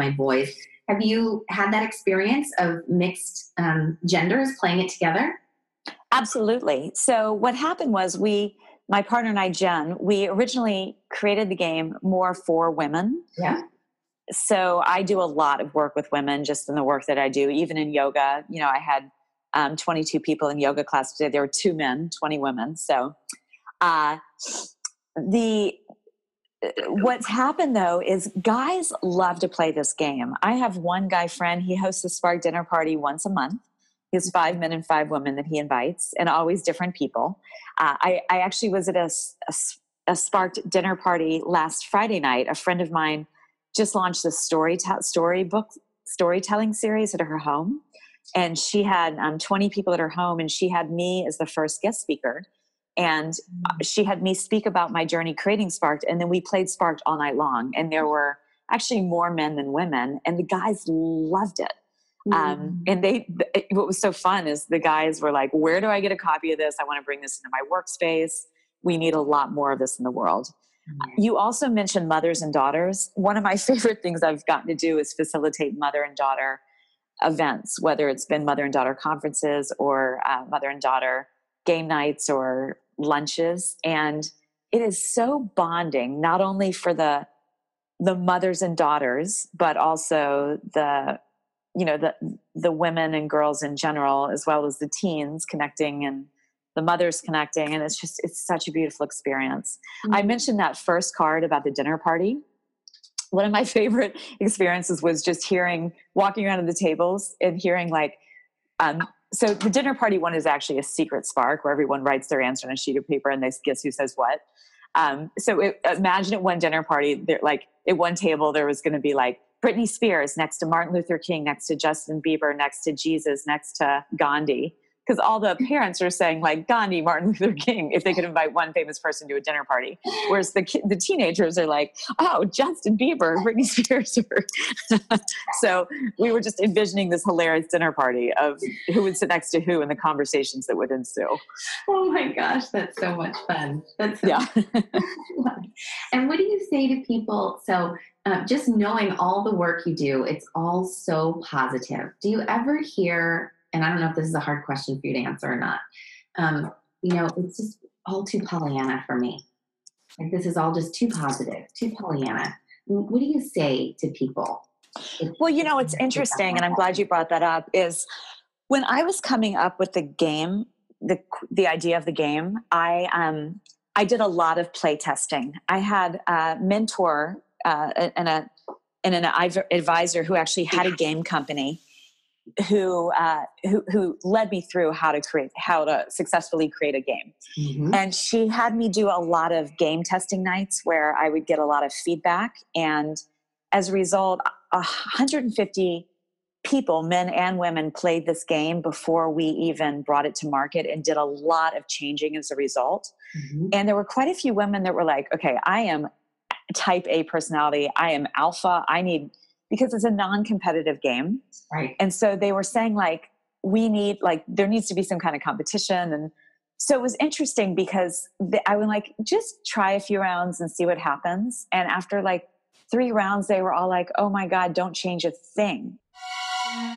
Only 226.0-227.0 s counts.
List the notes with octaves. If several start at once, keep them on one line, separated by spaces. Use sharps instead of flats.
F#5 B5 C#6 F6 F#6
A#3 A#4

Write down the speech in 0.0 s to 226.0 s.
my boys. Have you had that experience of mixed um, genders playing it together? Absolutely. So what happened was we my partner and I, Jen, we originally created the game more for women. Yeah. So I do a lot of work with women just in the work that I do, even in yoga. You know, I had um, 22 people in yoga class today. There were two men, 20 women. So uh, the what's happened though is guys love to play this game. I have one guy friend, he hosts a spark dinner party once a month. He has five men and five women that he invites, and always different people. Uh, I, I, actually was at a, a, a, sparked dinner party last Friday night. A friend of mine just launched a story t- storybook storytelling series at her home, and she had um, 20 people at her home, and she had me as the first guest speaker. And mm-hmm. she had me speak about my journey creating Sparked, and then we played Sparked all night long. And there were actually more men than women, and the guys loved it Um, and they, th- what was so fun is the guys were like, "Where do I get a copy of this? I want to bring this into my workspace. We need a lot more of this in the world." You also mentioned mothers and daughters. One of my favorite things I've gotten to do is facilitate mother and daughter events, whether it's been mother and daughter conferences or uh, mother and daughter game nights or lunches, and it is so bonding, not only for the the mothers and daughters, but also the you know the the women and girls in general as well as the teens connecting and the mothers connecting. And it's just it's such a beautiful experience. Mm-hmm. i mentioned that first card about the dinner party. One of my favorite experiences was just hearing walking around at the tables and hearing like um, so the dinner party one is actually a secret spark where everyone writes their answer on a sheet of paper and they guess who says what. Um, so it, imagine at one dinner party there like at one table there was going to be like Britney Spears next to Martin Luther King, next to Justin Bieber, next to Jesus, next to Gandhi because all the parents are saying like Gandhi, Martin Luther King, if they could invite one famous person to a dinner party, whereas the the teenagers are like, oh, Justin Bieber, Britney Spears. so we were just envisioning this hilarious dinner party of who would sit next to who and the conversations that would ensue. Oh my gosh, that's so much fun. That's so yeah. and what do you say to people? So. Uh, just knowing all the work you do, it's all so positive. Do you ever hear and I don't know if this is a hard question for you to answer or not. Um, you know, it's just all too Pollyanna for me. Like this is all just too positive, too Pollyanna. What do you say to people? Well, you know, it's interesting, and I'm glad you brought that up. Is when I was coming up with the game, the the idea of the game, I um I did a lot of play testing. I had a mentor uh, and a and an advisor who actually had a game company who, uh, who who led me through how to create how to successfully create a game. Mm-hmm. and she had me do a lot of game testing nights where i would get a lot of feedback. And as a result 150 people men and women played this game before we even brought it to market and did a lot of changing as a result. Mm-hmm. and there were quite a few women that were like okay i am type a personality. I am alpha. I need because it's a non-competitive game. Right. And so they were saying like we need like there needs to be some kind of competition and so it was interesting because the, I would like just try a few rounds and see what happens. And after like three rounds, they were all like, "Oh my god, don't change a thing!